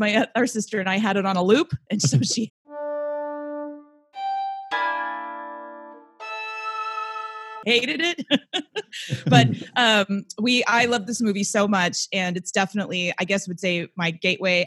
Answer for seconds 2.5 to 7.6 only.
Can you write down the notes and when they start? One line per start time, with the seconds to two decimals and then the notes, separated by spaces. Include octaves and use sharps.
2.68 D4
4.14 G5
4.71 A#3 D4 E4 G#5
6.21 A4 E5 E6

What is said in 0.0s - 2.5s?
my other sister and I had it on a loop, and so she